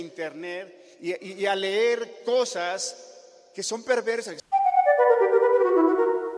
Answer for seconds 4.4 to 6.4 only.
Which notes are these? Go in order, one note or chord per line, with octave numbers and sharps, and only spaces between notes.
G5
F#5
F#5
D5
B4
A#4
G4
A#4
B4
B4
G4
F#4
E4
F#4
A#4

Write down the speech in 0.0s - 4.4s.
internet y, a leer cosas que son perversas, que